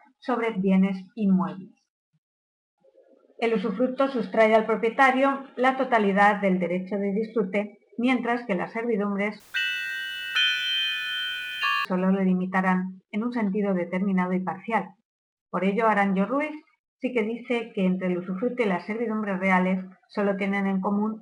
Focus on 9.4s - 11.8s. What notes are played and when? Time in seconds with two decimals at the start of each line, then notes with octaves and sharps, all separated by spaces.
9.54 F#6 G6 A#6 B6 E7 F#7
10.35 E6 F#6 A6 D7 D#7 G7
11.61 C#6 D6 G#6 A6 D#7 F7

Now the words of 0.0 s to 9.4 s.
sobre bienes inmuebles. El usufructo sustrae al propietario la totalidad del derecho de disfrute mientras que las servidumbres